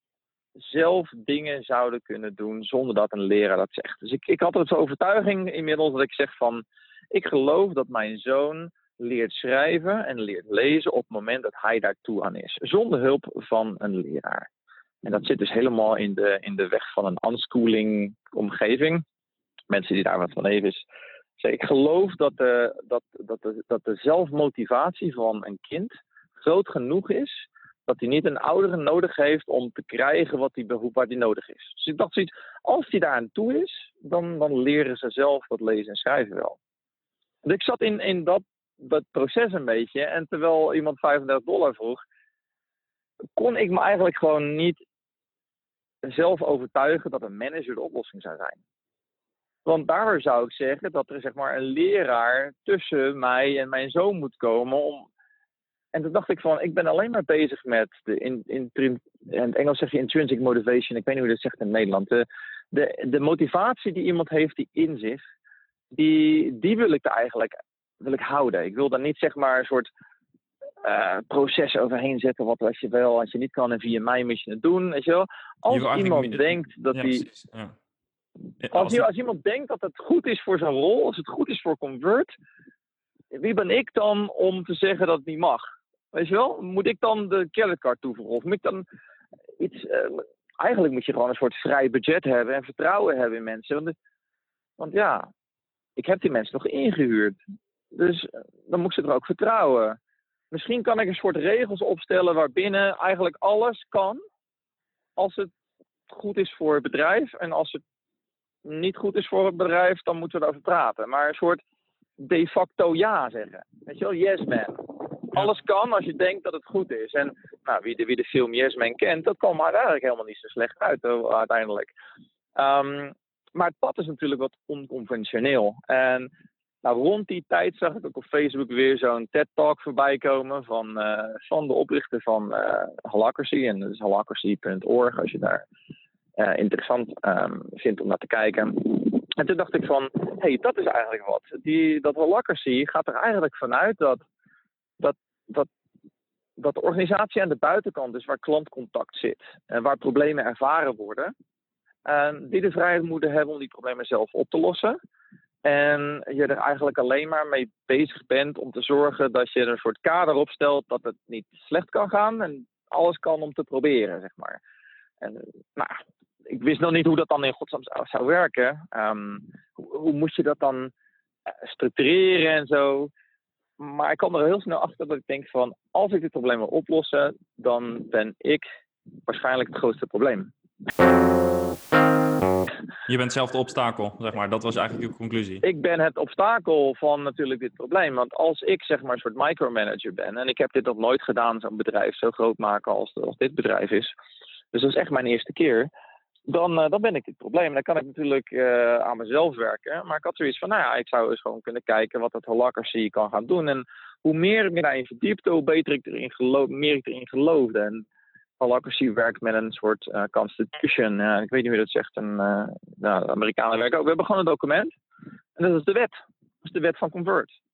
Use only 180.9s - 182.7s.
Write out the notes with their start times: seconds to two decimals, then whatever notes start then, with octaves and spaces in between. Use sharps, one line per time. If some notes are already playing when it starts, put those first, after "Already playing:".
180.99 F2 F#3 C4
181.92 D#3 C4 F5
182.42 F#2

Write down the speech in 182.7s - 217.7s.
Je bent zelf de obstakel, zeg maar. Dat was eigenlijk uw conclusie. Ik ben het obstakel van natuurlijk dit probleem. Want als ik zeg maar een soort micromanager ben, en ik heb dit nog nooit gedaan, zo'n bedrijf zo groot maken als, dit bedrijf is. Dus dat is echt mijn eerste keer. Dan, uh, dan ben ik dit probleem. Dan kan ik natuurlijk uh, aan mezelf werken. Maar ik had zoiets van, nou ja, ik zou eens gewoon kunnen kijken wat het holacracy kan gaan doen. En hoe meer ik me daarin verdiepte, hoe beter ik erin geloof, meer ik erin geloofde. En holacracy werkt met een soort uh, constitution. ik weet niet hoe je dat zegt. Een, uh, nou, Amerikanen werken ook. We hebben gewoon een document. En dat is de wet. Dat is de wet van Convert.